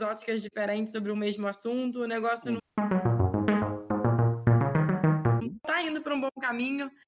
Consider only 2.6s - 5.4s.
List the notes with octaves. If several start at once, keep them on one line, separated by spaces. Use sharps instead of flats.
G#3
F#3
A#2
F#2
G#2
G#3
G#2
G#2
A#2
A#2
A#2
C#3
D#3
F#3
D#3
A#2